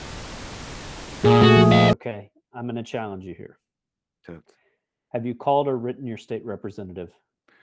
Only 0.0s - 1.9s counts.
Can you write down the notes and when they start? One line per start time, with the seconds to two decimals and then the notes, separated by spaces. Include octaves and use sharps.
1.24 A#2 G#4
1.42 A#2 A3 F#4
1.56 F3
1.72 D#5 F5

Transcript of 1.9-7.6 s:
Okay i'm going to challenge you here. Have you called or written your state representative?